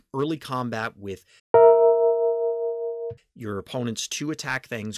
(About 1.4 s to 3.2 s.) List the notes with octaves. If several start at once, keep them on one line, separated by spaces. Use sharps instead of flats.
A#4 E5